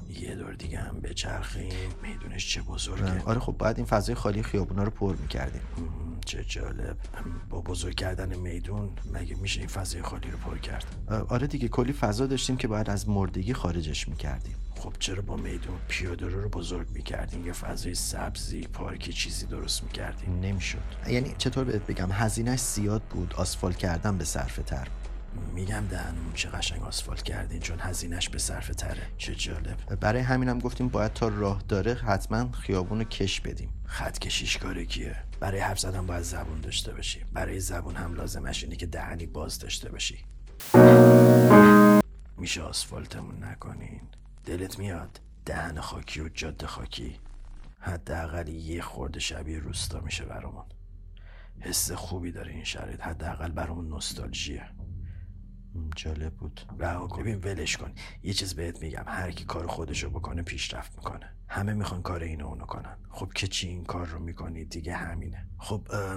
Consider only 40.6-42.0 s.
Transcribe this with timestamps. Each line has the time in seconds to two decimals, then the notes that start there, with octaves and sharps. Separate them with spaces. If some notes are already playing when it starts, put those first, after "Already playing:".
40.74 B2 F#3 A#3 D#4
41.50 G#3 D#4 G#4